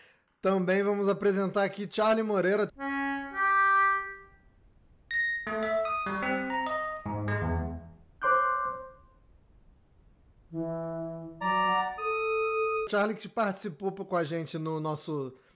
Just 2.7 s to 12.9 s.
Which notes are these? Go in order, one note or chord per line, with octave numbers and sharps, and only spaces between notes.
C#4
G4
A#6
A3
E5
D#6
G3
C4
A#5
D#5
G#2
G#3
E2
C5 C#5 C6 D6 F#6 G6
E3
F#3 D5 A#5
F#5
A4 D#6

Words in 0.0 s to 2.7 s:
Também vamos apresentar aqui Charlie Moreira.